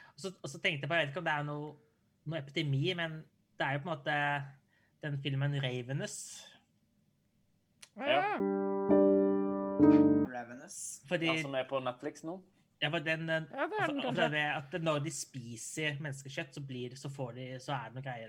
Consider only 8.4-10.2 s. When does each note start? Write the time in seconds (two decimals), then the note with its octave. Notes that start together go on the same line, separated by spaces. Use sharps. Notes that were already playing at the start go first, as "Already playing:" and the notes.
Already playing: G3 D4 G4
8.89 G3 D4 G4 D5
9.79 G2 D3 A3 D#4